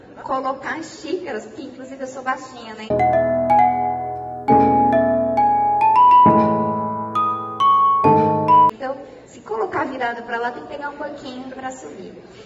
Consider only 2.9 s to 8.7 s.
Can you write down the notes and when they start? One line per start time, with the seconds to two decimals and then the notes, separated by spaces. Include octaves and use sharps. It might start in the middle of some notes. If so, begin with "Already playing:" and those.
Already playing: E2 B2 G#3 D#4
2.99 F#5
3.13 E5
3.50 G#5
3.59 F#5
4.48 E2 B2 A3 C#4 G#5
4.93 E5
5.37 G#5
5.81 A5
5.96 B5
6.11 B5
6.26 A2 E3 G#3
7.15 D#6
7.60 C#6
8.03 G#2 D#3 A3 D#4 A5
8.48 B5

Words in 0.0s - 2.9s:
colocar as xícaras, porque inclusive eu sou baixinha, né?